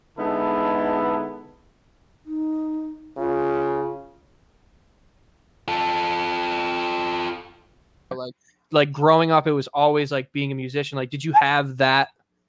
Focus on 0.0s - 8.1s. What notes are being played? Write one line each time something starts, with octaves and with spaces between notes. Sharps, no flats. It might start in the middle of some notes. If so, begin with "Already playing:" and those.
D3 G#3 B3 D#4 E4 A4
D#4
C#3 F4
F4 A4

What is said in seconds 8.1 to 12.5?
like like growing up it was always like being a musician like did you have that